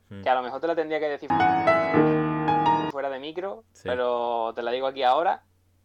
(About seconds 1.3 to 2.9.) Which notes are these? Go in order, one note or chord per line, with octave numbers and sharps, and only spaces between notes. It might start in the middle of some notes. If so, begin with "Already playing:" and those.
Already playing: G#1 F#2 E3 G#5 A#5
F#5
E5
D#2 D#3
G#5
A#5